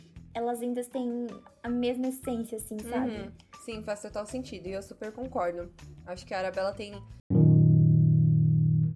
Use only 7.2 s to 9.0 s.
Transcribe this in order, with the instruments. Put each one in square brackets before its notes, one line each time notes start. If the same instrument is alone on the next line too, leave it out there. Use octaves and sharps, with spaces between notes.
[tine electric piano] F#2 A#2 D#3